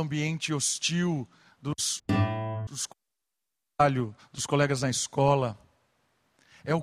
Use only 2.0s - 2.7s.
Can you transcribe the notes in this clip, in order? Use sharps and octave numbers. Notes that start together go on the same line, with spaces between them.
A2 D4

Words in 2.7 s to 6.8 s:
dos, dos colegas na escola. É o